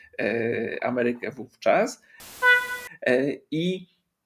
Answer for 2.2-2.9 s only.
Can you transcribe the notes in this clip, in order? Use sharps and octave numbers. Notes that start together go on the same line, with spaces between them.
B4